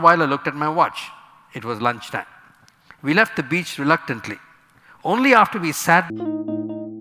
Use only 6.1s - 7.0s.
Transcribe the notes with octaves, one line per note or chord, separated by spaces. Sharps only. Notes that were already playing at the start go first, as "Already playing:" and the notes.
Already playing: A2
F4
D#4
A2 D#4
D#4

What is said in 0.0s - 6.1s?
a while, I looked at my watch. It was lunchtime. We left the beach reluctantly. Only after we sat